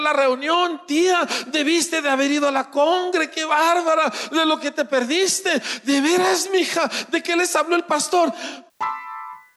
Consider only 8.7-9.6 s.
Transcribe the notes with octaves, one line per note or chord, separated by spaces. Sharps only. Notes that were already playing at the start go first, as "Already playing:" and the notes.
A5 B5 C6 D6 E6 B6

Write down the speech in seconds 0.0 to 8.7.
a la reunión. Tía, debiste de haber ido a la congre, qué bárbara de lo que te perdiste. De veras, mija, ¿de qué les habló el pastor?